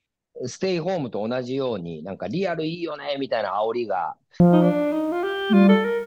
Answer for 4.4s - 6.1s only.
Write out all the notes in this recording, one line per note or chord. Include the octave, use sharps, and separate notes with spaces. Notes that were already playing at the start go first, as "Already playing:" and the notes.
Already playing: F3
D#4
D4
D#4
F4
G4
A3
G3 F4
A4
A#4